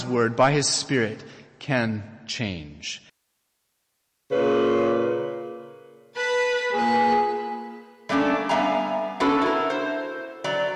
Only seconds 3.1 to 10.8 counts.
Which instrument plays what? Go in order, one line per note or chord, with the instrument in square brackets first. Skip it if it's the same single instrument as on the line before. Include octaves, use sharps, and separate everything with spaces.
[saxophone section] A#2 C#3 B4
[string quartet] B4 A5 B5
[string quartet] A#2 B4 [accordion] G#4
[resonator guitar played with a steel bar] G3 A3 A#3 C#4 D4
G3 B3 E5 F5 G#5 A#5
B3 C#4 D4 F#4 A4 B4
E4 A#4
C5
F#3 D5 A#5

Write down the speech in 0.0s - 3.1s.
Word, by His Spirit, can change.